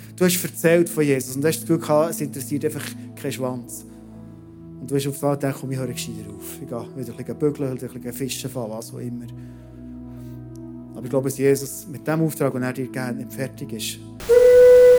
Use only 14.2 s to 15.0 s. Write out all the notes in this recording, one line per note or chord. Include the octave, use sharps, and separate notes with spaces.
A#4
B4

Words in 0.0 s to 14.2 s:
du hast erzählt von Jesus und du hast das Gefühl gehabt, es interessiert einfach keinen Schwanz. Und du hast auf das gedacht, komm, ich höre gescheiter auf. Ich gehe wieder ein bisschen bügeln, ein bisschen fischen fahren, was auch immer. Aber ich glaube, dass Jesus mit dem Auftrag, den er dir gegeben nicht fertig ist.